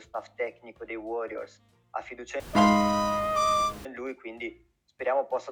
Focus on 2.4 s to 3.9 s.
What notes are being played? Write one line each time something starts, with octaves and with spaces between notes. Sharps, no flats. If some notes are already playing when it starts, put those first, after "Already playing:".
G#2 D#5 F5 B5 C6
D6